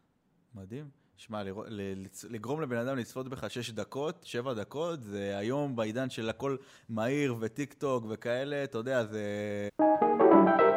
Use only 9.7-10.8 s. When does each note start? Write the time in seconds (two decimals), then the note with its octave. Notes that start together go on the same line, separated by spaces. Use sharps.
9.79 D#4 G#5
10.01 A#3 G#4
10.20 E4 F#4 G4 A4 C#5
10.31 F#3 G3 D4 E4
10.47 E5 G5
10.59 G4 A#4 C5 E5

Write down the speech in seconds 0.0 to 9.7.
מדהים. שמע, לגרום לבן אדם לצפות בך שש דקות, שבע דקות, זה היום בעידן של הכל מהיר וטיק טוק וכאלה, אתה יודע, זה,